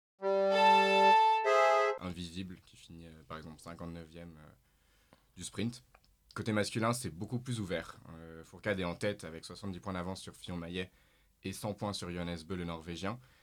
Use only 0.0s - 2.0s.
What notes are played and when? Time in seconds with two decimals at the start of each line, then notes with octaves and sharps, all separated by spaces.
0.21 G3
0.51 A4 A5
1.45 G#4 C5 E5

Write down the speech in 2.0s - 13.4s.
invisible, qui finit euh, par exemple 59e euh, du sprint. Côté masculin, c'est beaucoup plus ouvert. Fourcade est en tête avec 70 points d'avance sur Fillon Maillet et 100 points sur Johannes Bö, le Norvégien.